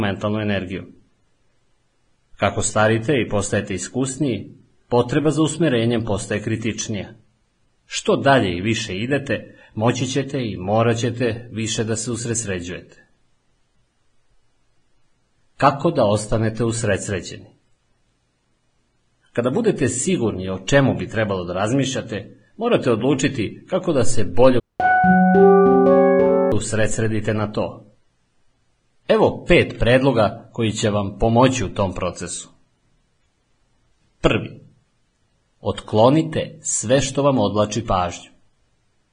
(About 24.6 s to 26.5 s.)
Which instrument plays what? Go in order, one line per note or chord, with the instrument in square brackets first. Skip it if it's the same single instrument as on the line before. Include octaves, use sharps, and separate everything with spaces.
[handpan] F#5
F#3
G4
C4
C#5
A4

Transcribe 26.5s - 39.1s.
usredsredite na to. Evo pet predloga koji će vam pomoći u tom procesu. Prvi. Otklonite sve što vam odlači pažnju.